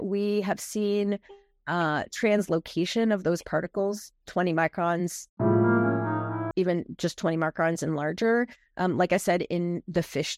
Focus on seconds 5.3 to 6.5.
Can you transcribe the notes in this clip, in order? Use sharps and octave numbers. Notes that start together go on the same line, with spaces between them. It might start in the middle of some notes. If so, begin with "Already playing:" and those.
A2 F3 G3 G#3
A#3
C#4
D#4
E4